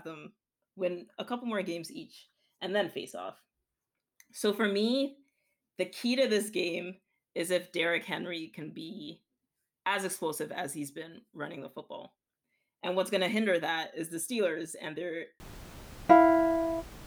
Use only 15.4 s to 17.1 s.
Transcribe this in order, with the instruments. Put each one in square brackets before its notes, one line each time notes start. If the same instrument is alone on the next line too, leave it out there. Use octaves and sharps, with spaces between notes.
[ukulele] E4 F5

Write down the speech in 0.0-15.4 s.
them win a couple more games each and then face off. So for me, the key to this game is if Derrick Henry can be as explosive as he's been running the football. And what's going to hinder that is the Steelers and their